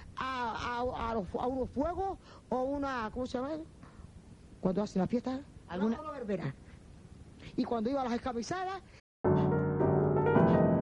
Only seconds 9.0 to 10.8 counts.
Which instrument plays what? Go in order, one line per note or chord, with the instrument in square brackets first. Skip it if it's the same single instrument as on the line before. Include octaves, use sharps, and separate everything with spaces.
[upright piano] G#1 F#2 D3 F#3 A4
A#4
G#1 F#2 D3 F#3 G4
G#4
A4
A#4
G1 F2 C3 E3 A3 B4
D#5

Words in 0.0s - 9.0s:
a, a- a los- a unos fuegos o una, ¿cómo se llama? Cuando hacen la fiesta, ¿Alguna- una verbena. Y cuando iba a las escamisadas